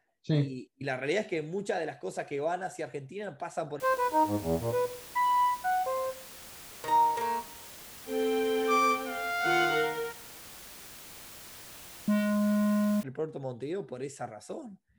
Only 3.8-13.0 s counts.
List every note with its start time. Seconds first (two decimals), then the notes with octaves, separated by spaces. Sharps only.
3.83 C5
3.98 B4
4.13 D#4
4.26 G#2
4.41 E2
4.60 A#2
4.72 B4
5.15 B5
5.64 F#5
5.86 C5
6.84 D#3 A#5
7.17 A3 A#3
8.07 C4 A4 G5
8.69 D6
9.08 F5
9.41 D#3 F4 F#5
9.74 A#4
12.08 G#3